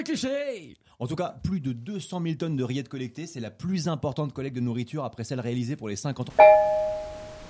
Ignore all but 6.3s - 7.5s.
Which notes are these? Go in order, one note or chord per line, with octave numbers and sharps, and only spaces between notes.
D#5 G#5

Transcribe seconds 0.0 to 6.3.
clichés. En tout cas, plus de 200 000 tonnes de rillettes collectées, c'est la plus importante collecte de nourriture après celle réalisée pour les 50